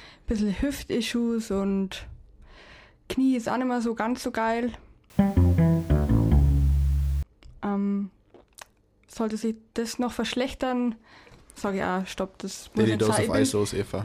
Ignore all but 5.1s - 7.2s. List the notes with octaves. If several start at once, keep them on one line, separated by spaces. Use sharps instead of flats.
G3
F2
E3
D2
A1
C#2